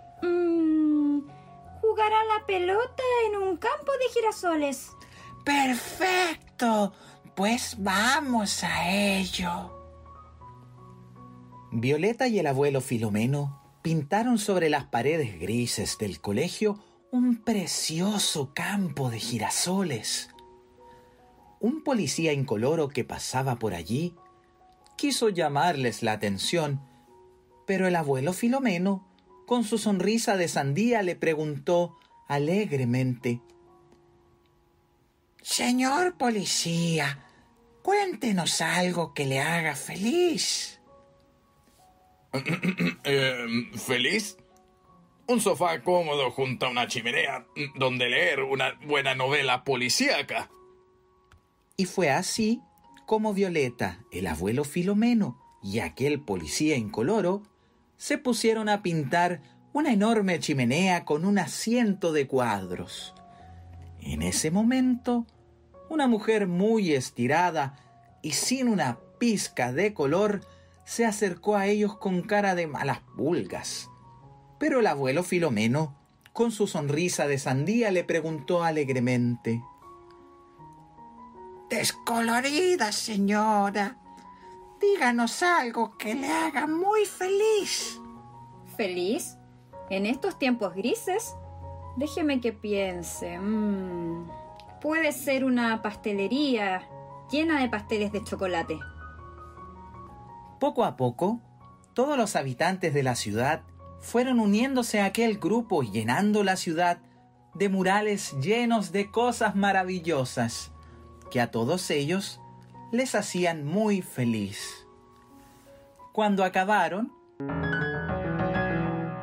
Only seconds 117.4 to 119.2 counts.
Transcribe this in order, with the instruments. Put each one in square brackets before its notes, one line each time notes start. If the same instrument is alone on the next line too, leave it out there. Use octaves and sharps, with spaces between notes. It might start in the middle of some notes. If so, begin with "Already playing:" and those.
Already playing: [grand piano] C#3
E1
E1 G#6
F#6
D3 G#6
E1
B1
E3
B1
B1 G#6
E3
B1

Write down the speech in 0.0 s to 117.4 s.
Mm, jugar a la pelota en un campo de girasoles. Perfecto. Pues vamos a ello. Violeta y el abuelo Filomeno pintaron sobre las paredes grises del colegio un precioso campo de girasoles. Un policía incoloro que pasaba por allí quiso llamarles la atención, pero el abuelo Filomeno, con su sonrisa de sandía, le preguntó alegremente Señor policía, cuéntenos algo que le haga feliz. Eh, ¿Feliz? Un sofá cómodo junto a una chimenea donde leer una buena novela policíaca. Y fue así como Violeta, el abuelo Filomeno y aquel policía incoloro se pusieron a pintar una enorme chimenea con un asiento de cuadros. En ese momento, una mujer muy estirada y sin una pizca de color se acercó a ellos con cara de malas pulgas. Pero el abuelo Filomeno, con su sonrisa de sandía, le preguntó alegremente. Descolorida señora, díganos algo que le haga muy feliz. ¿Feliz? ¿En estos tiempos grises? Déjeme que piense. Mm, puede ser una pastelería llena de pasteles de chocolate. Poco a poco, todos los habitantes de la ciudad fueron uniéndose a aquel grupo y llenando la ciudad de murales llenos de cosas maravillosas que a todos ellos les hacían muy feliz. Cuando acabaron,